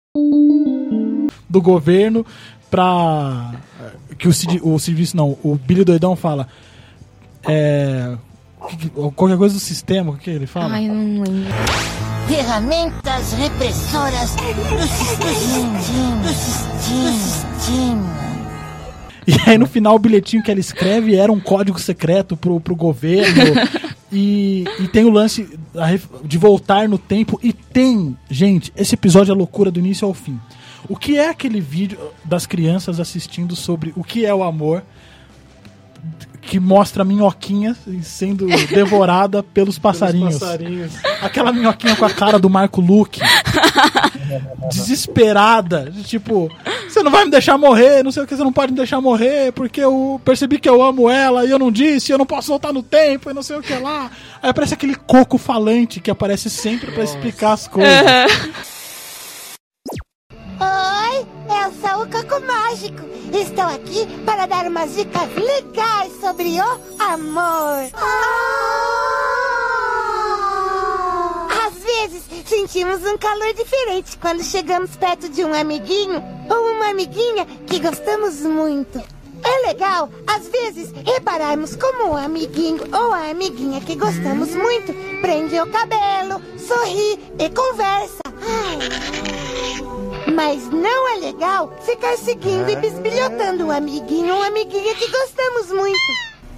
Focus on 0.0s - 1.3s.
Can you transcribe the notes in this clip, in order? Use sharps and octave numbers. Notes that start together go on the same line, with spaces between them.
D4
D4
D#4
C4
A3